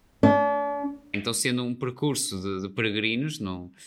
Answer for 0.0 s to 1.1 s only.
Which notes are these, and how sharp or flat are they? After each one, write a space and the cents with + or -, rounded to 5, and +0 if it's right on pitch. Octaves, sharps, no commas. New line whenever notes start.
D4 -45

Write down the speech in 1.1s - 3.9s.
Então, sendo um percurso de, de, peregrinos, não,